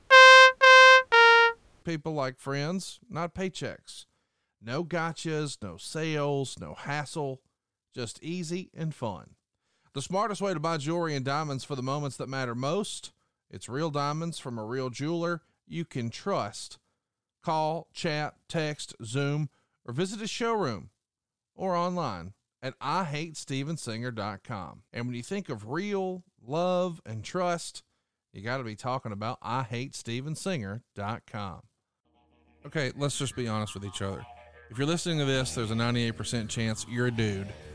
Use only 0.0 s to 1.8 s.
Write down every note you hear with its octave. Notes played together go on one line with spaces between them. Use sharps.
C5
C5
A#4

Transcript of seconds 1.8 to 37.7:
people like friends, not paychecks. No gotchas, no sales, no hassle, just easy and fun. The smartest way to buy jewelry and diamonds for the moments that matter most, it's real diamonds from a real jeweler you can trust. Call, chat, text, Zoom, or visit his showroom or online at IHateStevenSinger.com. And when you think of real love and trust, you got to be talking about IHateStevenSinger.com. Okay, let's just be honest with each other. If you're listening to this, there's a 98% chance you're a dude.